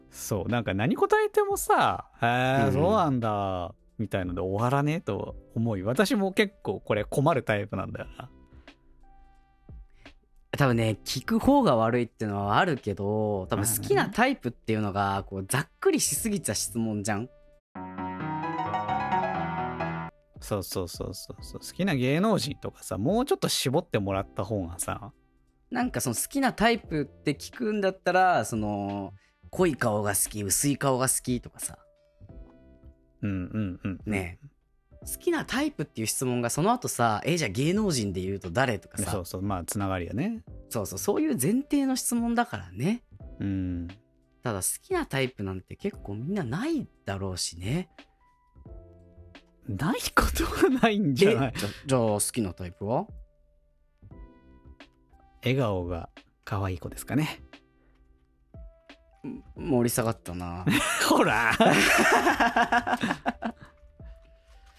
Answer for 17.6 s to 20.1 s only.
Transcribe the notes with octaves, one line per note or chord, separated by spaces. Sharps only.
F#2
F#2
D#3
E3 G#5 B5
B5
F#5 A#5
G#2
F#5 A#5
C#2 F#5 A#5
G#5 B5
F#3 F#5 A#5
E5 G#5
E2
B2
E2 E5 G#5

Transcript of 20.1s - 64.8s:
そうそうそうそう。そう。好きな芸能人とかさ、もうちょっと絞ってもらった方がさ、なんかその好きなタイプって聞くんだったら、その、濃い顔が好き、薄い顔が好きとかさ、うんうんうん。ね好きなタイプっていう質問がその後さ、え、じゃあ芸能人で言うと誰とかさ、そうそう、まあ、つながりやね。そうそう、そういう前提の質問だからね。うん。ただ好きなタイプなんて結構みんなないだろうしね。ないことはないんじゃない？えじゃじゃあ好きなタイプは？笑顔が可愛い子ですかね。盛り下がったな。ほら